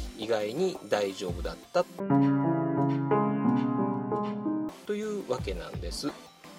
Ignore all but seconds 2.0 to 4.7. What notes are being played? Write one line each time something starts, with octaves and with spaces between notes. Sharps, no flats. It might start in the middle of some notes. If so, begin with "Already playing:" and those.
Already playing: G3
C#3
E3
C#3
G#3
B2
G3
G#3
D#4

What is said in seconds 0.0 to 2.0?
意外に大丈夫だった